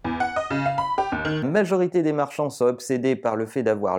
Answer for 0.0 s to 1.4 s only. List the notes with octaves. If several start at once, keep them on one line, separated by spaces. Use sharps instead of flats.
E2
F#5
D#5
C#3
F5
B5
G4
D#2
D#3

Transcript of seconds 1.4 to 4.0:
majorité des marchands sont obsédés par le fait d'avoir